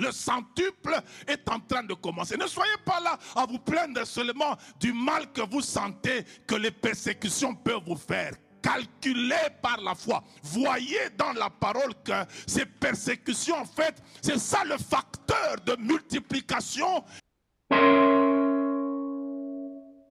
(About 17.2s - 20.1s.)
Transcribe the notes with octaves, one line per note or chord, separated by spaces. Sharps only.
C#4 A#4 C#5 E5 C6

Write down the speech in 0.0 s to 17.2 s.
Le centuple est en train de commencer. Ne soyez pas là à vous plaindre seulement du mal que vous sentez que les persécutions peuvent vous faire calculé par la foi. Voyez dans la parole que ces persécutions, en fait, c'est ça le facteur de multiplication